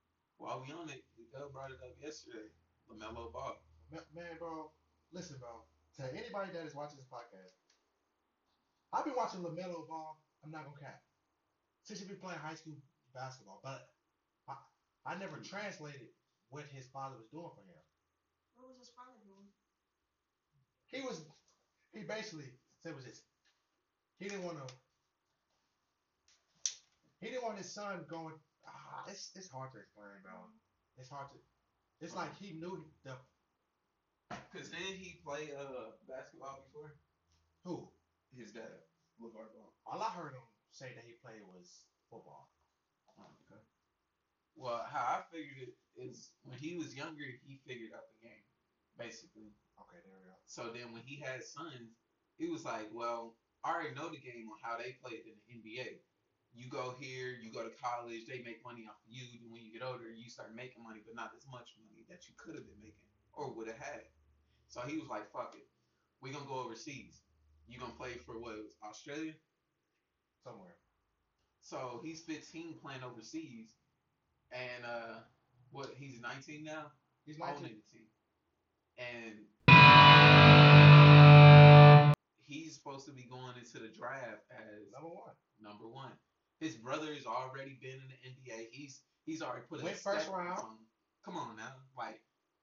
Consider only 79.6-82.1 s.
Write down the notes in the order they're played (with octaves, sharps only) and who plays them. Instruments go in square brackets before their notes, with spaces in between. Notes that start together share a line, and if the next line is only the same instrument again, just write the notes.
[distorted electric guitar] D3 B4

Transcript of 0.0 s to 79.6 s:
while we on it, the girl brought it up yesterday. Lamelo Ball. Man, bro, listen, bro. To anybody that is watching this podcast, I've been watching Lamelo Ball. I'm not gonna cap. Since he's been playing high school basketball, but I, I never translated what his father was doing for him. What was his father doing? He was, he basically said was this. He didn't want to. He didn't want his son going. Ah, it's it's hard to explain, bro. It's hard to. It's like he knew the Cause then he played uh basketball before. who. His dad, LeVar Ball. All I heard him say that he played was football. Oh, okay. Well, how I figured it is when he was younger, he figured out the game, basically. Okay, there we go. So then when he had sons, it was like, well, I already know the game on how they played in the NBA. You go here, you go to college, they make money off of you. And when you get older, you start making money, but not as much money that you could have been making or would have had. So he was like, fuck it. We're going to go overseas. You're going to play for what? It was Australia? Somewhere. So he's 15 playing overseas. And uh, what? He's 19 now? He's owning 19. the team. And